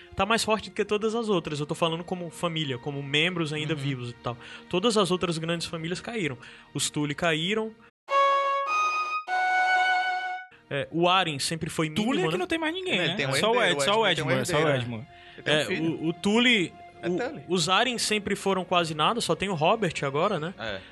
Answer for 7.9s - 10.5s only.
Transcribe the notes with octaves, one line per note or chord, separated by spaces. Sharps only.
C#5
D#6
F#5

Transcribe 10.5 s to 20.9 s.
é, o Arryn sempre foi mínimo, Tully é que né? não tem mais ninguém, né? tem um só o Ed, só o o Edmund um só o Edmund. Um É, o, o Tully. É o- Tully. os Arryn sempre foram quase nada, só tem o Robert agora, né? É.